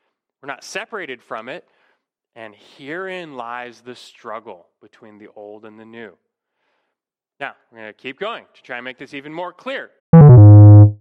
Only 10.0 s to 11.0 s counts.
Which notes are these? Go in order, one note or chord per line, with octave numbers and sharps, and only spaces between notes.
E3
D3
B2
G#2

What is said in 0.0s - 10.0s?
We're not separated from it, and herein lies the struggle between the old and the new. Now, we're going to keep going to try and make this even more clear.